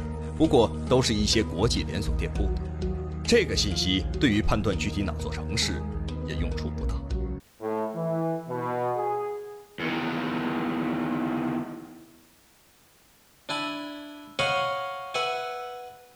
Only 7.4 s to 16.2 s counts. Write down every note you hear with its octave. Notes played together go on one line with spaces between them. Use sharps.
A2
E3
B2
G#4
E2 D#3
D4 E4 G#5 B5
C#5 D#5 F5 F#5 G#5 B5
B4 E5 F#5 G#5